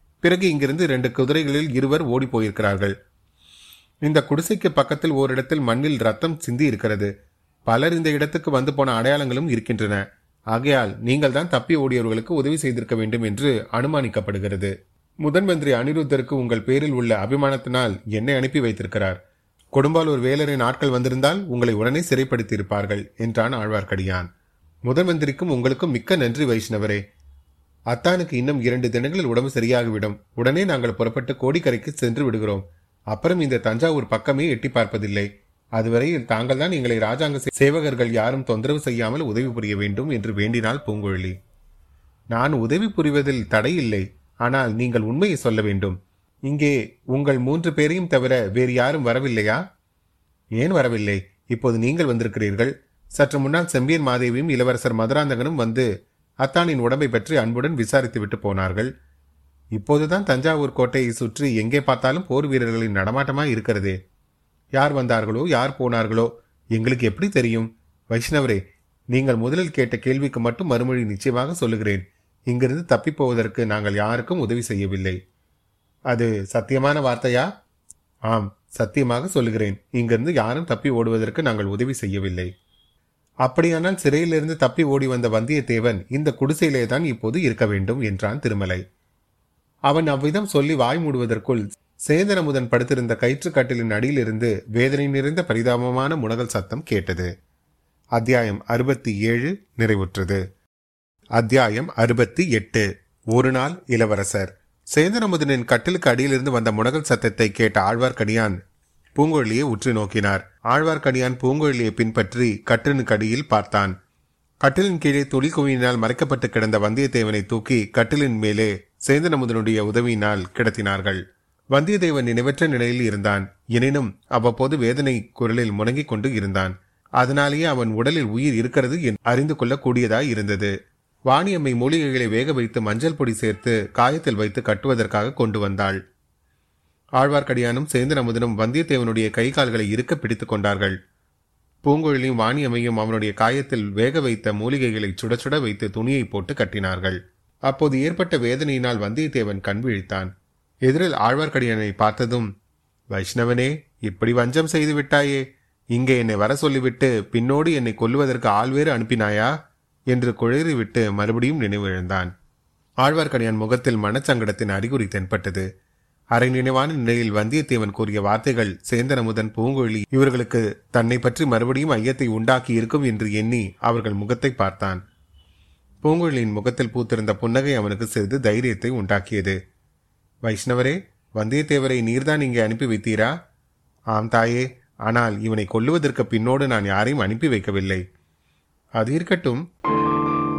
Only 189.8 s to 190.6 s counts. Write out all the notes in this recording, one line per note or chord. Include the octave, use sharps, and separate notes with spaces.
E2 D3 A3 C6
D6
D6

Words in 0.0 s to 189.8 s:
பிறகு இங்கிருந்து இரண்டு குதிரைகளில் இருவர் ஓடி போயிருக்கிறார்கள் இந்த குடிசைக்கு பக்கத்தில் ஓரிடத்தில் மண்ணில் ரத்தம் சிந்தி இருக்கிறது பலர் இந்த இடத்துக்கு வந்து போன அடையாளங்களும் இருக்கின்றன. ஆகையால் நீங்கள் தான் தப்பி ஓடியவர்களுக்கு உதவி செய்திருக்க வேண்டும் என்று அனுமானிக்கப்படுகிறது. முதன்மந்திரி அனிருத்தருக்கு உங்கள் பேரில் உள்ள அபிமானத்தினால் என்னை அனுப்பி வைத்திருக்கிறார். கொடும்பாலூர் வேலரின் ஆட்கள் வந்திருந்தால் உங்களை உடனே சிறைப்படுத்தி இருப்பார்கள் என்றான் ஆழ்வார்க்கடியான். முதன் மந்திரிக்கும் உங்களுக்கும் மிக்க நன்றி வைஷ்ணவரே. அத்தானுக்கு இன்னும் இரண்டு தினங்களில் உடம்பு சரியாகிவிடும். உடனே நாங்கள் புறப்பட்டு கோடிக்கரைக்கு சென்று விடுகிறோம். அப்புறம் இந்த தஞ்சாவூர் பக்கமே எட்டி பார்ப்பதில்லை. அதுவரையில் தாங்கள் தான் எங்களை ராஜாங்க சேவகர்கள் யாரும் தொந்தரவு செய்யாமல் உதவி புரிய வேண்டும் என்று வேண்டினாள் பூங்குழலி நான் உதவி புரிவதில் தடையில்லை ஆனால் நீங்கள் உண்மையை சொல்ல வேண்டும். இங்கே உங்கள் மூன்று பேரையும் தவிர வேறு யாரும் வரவில்லையா? ஏன் வரவில்லை? இப்போது நீங்கள் வந்திருக்கிறீர்கள். சற்று முன்னால் செம்பியன் மாதேவியும் இளவரசர் மதுராந்தகனும் வந்து அத்தானின் உடம்பை பற்றி அன்புடன் விசாரித்து விட்டு போனார்கள். இப்போதுதான் தஞ்சாவூர் கோட்டையை சுற்றி எங்கே பார்த்தாலும் போர் வீரர்களின் நடமாட்டமாக இருக்கிறதே. யார் வந்தார்களோ யார் போனார்களோ எங்களுக்கு எப்படி தெரியும்? வைஷ்ணவரே நீங்கள் முதலில் கேட்ட கேள்விக்கு மட்டும் மறுமொழி நிச்சயமாக சொல்லுகிறேன். இங்கிருந்து தப்பிப்போவதற்கு நாங்கள் யாருக்கும் உதவி செய்யவில்லை. அது சத்தியமான வார்த்தையா? ஆம் சத்தியமாக சொல்லுகிறேன். இங்கிருந்து யாரும் தப்பி ஓடுவதற்கு நாங்கள் உதவி செய்யவில்லை. அப்படியானால் சிறையிலிருந்து தப்பி ஓடி வந்த வந்தியத்தேவன் இந்த குடிசையிலே தான் இப்போது இருக்க வேண்டும் என்றான் திருமலை. அவன் அவ்விதம் சொல்லி வாய் மூடுவதற்குள் சேந்தனமுதன் படுத்திருந்த கயிற்றுக்கட்டிலின் அடியிலிருந்து வேதனை நிறைந்த பரிதாபமான முனகல் சத்தம் கேட்டது. அத்தியாயம் அறுபத்தி ஏழு நிறைவுற்றது. அத்தியாயம் அறுபத்தி எட்டு. ஒரு நாள் இளவரசர். சேந்தனமுதனின் கட்டிலுக்கு அடியிலிருந்து வந்த முனகல் சத்தத்தை கேட்ட ஆழ்வார்க்கடியான் பூங்கொழியை உற்று நோக்கினார். ஆழ்வார்க்கடியான் பூங்கொழியை பின்பற்றி கட்டிலுக்கு அடியில் பார்த்தான். கட்டிலின் கீழே துளி குவியினால் மறைக்கப்பட்டு கிடந்த வந்தியத்தேவனை தூக்கி கட்டிலின் மேலே சேந்தனமுதனுடைய உதவியினால் கிடத்தினார்கள். வந்தியத்தேவன் நினைவற்ற நிலையில் இருந்தான். எனினும் அவ்வப்போது வேதனை குரலில் முணங்கிக் கொண்டு இருந்தான். அதனாலேயே அவன் உடலில் உயிர் இருக்கிறது அறிந்து கொள்ளக்கூடியதாய் இருந்தது. வாணியம்மை மூலிகைகளை வேக வைத்து மஞ்சள் பொடி சேர்த்து காயத்தில் வைத்து கட்டுவதற்காக கொண்டு வந்தாள். ஆழ்வார்க்கடியானும் சேர்ந்து நமுதனும் வந்தியத்தேவனுடைய கை கால்களை இருக்க பிடித்துக் கொண்டார்கள். பூங்குழலியும் வாணியம்மையும் அவனுடைய காயத்தில் வேக வைத்த மூலிகைகளை சுட சுட வைத்து துணியை போட்டு கட்டினார்கள். அப்போது ஏற்பட்ட வேதனையினால் வந்தியத்தேவன் கண் விழித்தான். எதிரில் ஆழ்வார்க்கடியானை பார்த்ததும் வைஷ்ணவனே இப்படி வஞ்சம் செய்து விட்டாயே இங்கே என்னை வர சொல்லிவிட்டு பின்னோடு என்னை கொல்லுவதற்கு ஆள்வேறு அனுப்பினாயா? என்று குழறிவிட்டு மறுபடியும் நினைவிழந்தான் ஆழ்வார்க்கடியான் முகத்தில் மனச்சங்கடத்தின் அறிகுறி தென்பட்டது. அரை நினைவான நிலையில் வந்தியத்தேவன் கூறிய வார்த்தைகள் சேந்தனமுதன் பூங்கொழி இவர்களுக்கு தன்னை பற்றி மறுபடியும் ஐயத்தை உண்டாக்கி இருக்கும் என்று எண்ணி அவர்கள் முகத்தை பார்த்தான். பூங்குழலியின் முகத்தில் பூத்திருந்த புன்னகை அவனுக்கு சிறிது தைரியத்தை உண்டாக்கியது. வைஷ்ணவரே வந்தியத்தேவரை நீர்தான் இங்கே அனுப்பி வைத்தீரா? ஆம் தாயே ஆனால் இவனை கொல்லுவதற்கு பின்னோடு நான் யாரையும் அனுப்பி வைக்கவில்லை. அது இருக்கட்டும்